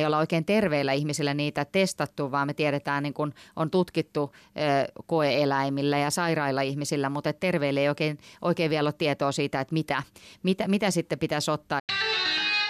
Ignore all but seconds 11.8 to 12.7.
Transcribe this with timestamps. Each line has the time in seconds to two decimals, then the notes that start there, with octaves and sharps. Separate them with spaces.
11.90 G4
12.02 A4
12.14 F#4
12.25 D#4
12.37 G#4